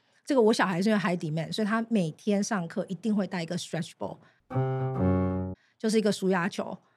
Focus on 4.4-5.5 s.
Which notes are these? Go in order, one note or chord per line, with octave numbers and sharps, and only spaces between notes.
C3
F#2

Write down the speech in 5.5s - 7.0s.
就是一个舒压球。